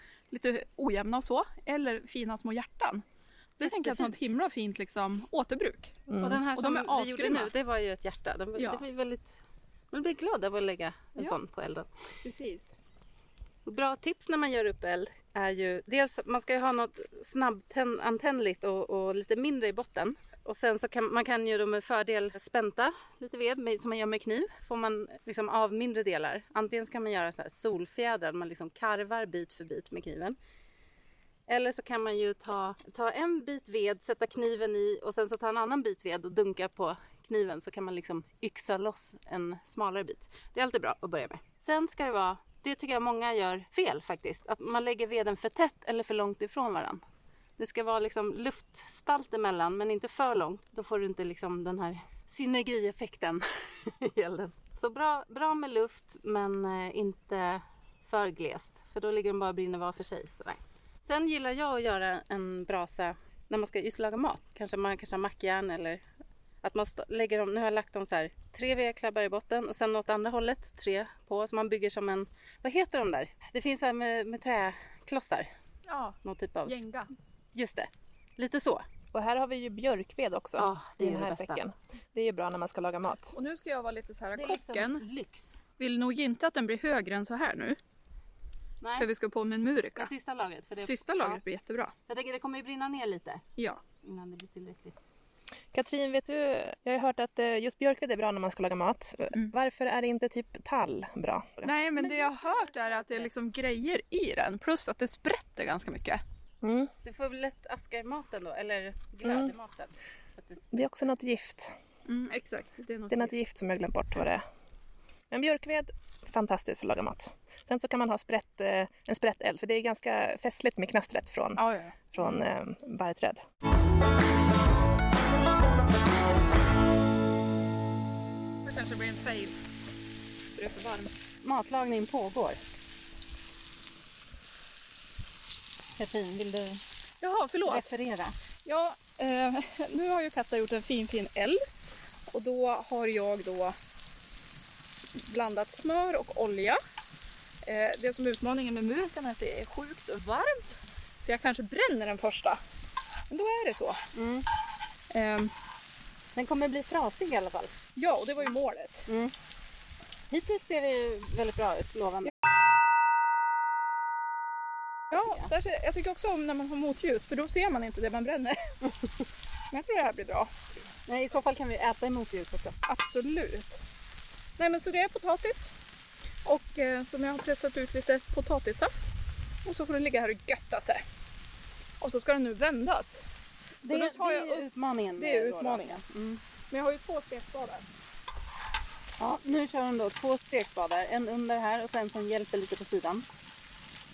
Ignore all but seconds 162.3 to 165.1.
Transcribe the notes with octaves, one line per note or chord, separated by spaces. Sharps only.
A#5 D#6 F#6 G6 B6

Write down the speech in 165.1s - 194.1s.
Ja, tycker jag. särskilt, jag tycker också om när man har motljus för då ser man inte det man bränner. Men jag tror det här blir bra. Nej, I så fall kan vi äta emot ljus också. Absolut. Nej men så det är potatis. Och eh, som jag har pressat ut lite potatissaft. Och så får den ligga här och götta sig. Och så ska den nu vändas. Det, då tar det jag är upp- utmaningen. Det är utmaningen. Mm. Men jag har ju två stekbladar. Ja, nu kör hon då två stekspadar. En under här och sen som hjälper lite på sidan.